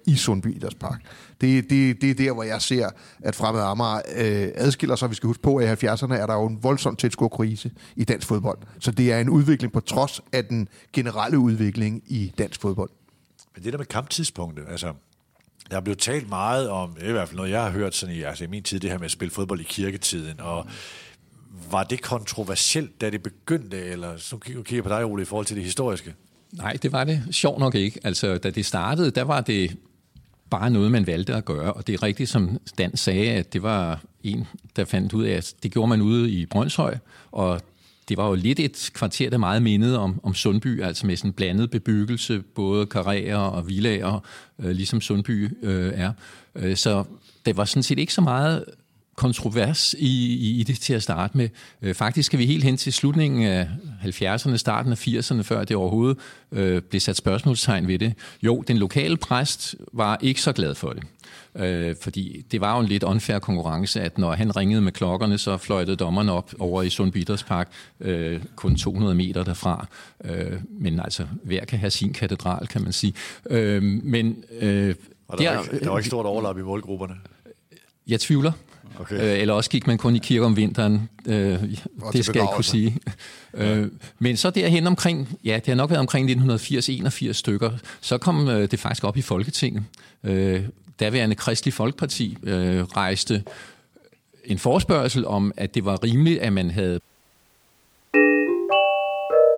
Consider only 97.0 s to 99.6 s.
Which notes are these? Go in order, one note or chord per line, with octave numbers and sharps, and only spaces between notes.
D4 G#4 B4 A#6 D#7 E7
F4 G4
D5 G5 C#6 E7 F#7
A#4 B4 D5 D#5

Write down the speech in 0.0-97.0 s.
i Sundby Idrætspark. Det, det, det er der, hvor jeg ser, at fremmede Amager øh, adskiller sig. Vi skal huske på, at i 70'erne er der jo en voldsom tilskuerkrise i dansk fodbold. Så det er en udvikling på trods af den generelle udvikling i dansk fodbold. Men det der med kamptidspunktet, altså der er blevet talt meget om, det er i hvert fald noget, jeg har hørt sådan i, altså i min tid, det her med at spille fodbold i kirketiden, og var det kontroversielt, da det begyndte, eller så kigger på dig, Ole, i forhold til det historiske? Nej, det var det sjovt nok ikke. Altså, da det startede, der var det bare noget, man valgte at gøre, og det er rigtigt, som Dan sagde, at det var en, der fandt ud af, at det gjorde man ude i Brøndshøj, og det var jo lidt et kvarter, der meget mindede om, om Sundby, altså med sådan blandet bebyggelse, både karrierer og villager, øh, ligesom Sundby øh, er. Øh, så det var sådan set ikke så meget kontrovers i, i, i det til at starte med. Øh, faktisk skal vi helt hen til slutningen af 70'erne, starten af 80'erne, før det overhovedet øh, blev sat spørgsmålstegn ved det. Jo, den lokale præst var ikke så glad for det. Øh, fordi det var jo en lidt unfair konkurrence, at når han ringede med klokkerne, så fløjtede dommerne op over i Sund Park, øh, kun 200 meter derfra. Øh, men altså, hver kan have sin katedral, kan man sige. Øh, men, øh, og der, der, var ikke, der var ikke stort overlap i målgrupperne? Jeg tvivler. Okay. Øh, eller også gik man kun i kirke om vinteren. Øh, det skal jeg ikke kunne sige. Ja. Øh, men så derhen omkring, ja, det har nok været omkring 1980-81 stykker, så kom øh, det faktisk op i Folketinget. Øh, daværende Kristelig Folkeparti øh, rejste en forspørgsel om, at det var rimeligt, at man havde